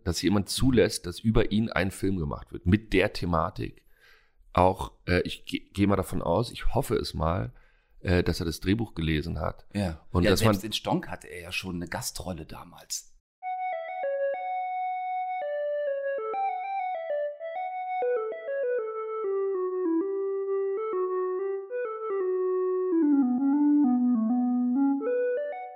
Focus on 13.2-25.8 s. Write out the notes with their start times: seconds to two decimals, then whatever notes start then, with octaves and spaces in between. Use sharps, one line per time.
13.42 F#5
13.57 F#5
13.73 E5
13.88 F#5
14.03 C#5
14.19 C#5
14.34 F#5
15.26 F#5
15.42 D5
15.87 C#5
16.02 C#5
16.18 A4
16.34 G5
16.49 F#5
16.64 G5
16.80 F#5
16.95 E5
17.10 D5
17.40 E5
17.56 F#5
17.71 F#5
17.86 F#5
18.02 B4
18.17 A4
18.32 E5
18.48 C#5
18.63 B4
18.79 A4
18.94 A4
19.24 G4
19.55 F#4
19.70 F#4
19.85 E4
20.01 G4
20.47 G4
20.77 A4
20.93 F#4
21.08 F#4
21.39 G4
21.70 B4
21.85 A4
22.00 A4
22.10 G4
22.20 F#4
22.92 E4
23.02 D4
23.12 C#4
23.22 B3
23.38 C#4
23.53 D4
23.84 B3
23.99 B3
24.15 A3
24.30 B3
24.76 C#4
25.01 A4
25.06 B4
25.37 D5
25.52 F#5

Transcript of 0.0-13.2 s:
Dass jemand zulässt, dass über ihn ein Film gemacht wird mit der Thematik. Auch, äh, ich ge- gehe mal davon aus, ich hoffe es mal, äh, dass er das Drehbuch gelesen hat. Ja. Und ja, dass man, selbst in Stonk hatte er ja schon eine Gastrolle damals.